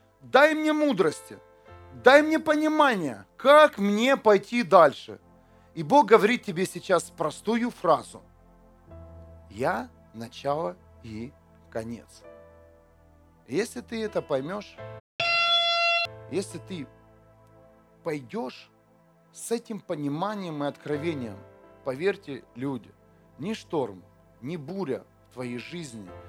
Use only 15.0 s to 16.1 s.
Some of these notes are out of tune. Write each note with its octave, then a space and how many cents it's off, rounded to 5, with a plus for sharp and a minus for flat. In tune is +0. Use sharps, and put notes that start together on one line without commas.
F5 -40